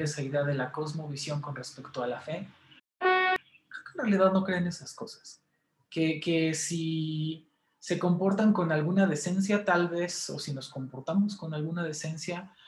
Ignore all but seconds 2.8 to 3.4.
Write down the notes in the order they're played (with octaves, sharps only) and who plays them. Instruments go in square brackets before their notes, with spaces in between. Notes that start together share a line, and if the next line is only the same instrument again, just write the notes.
[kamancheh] F#4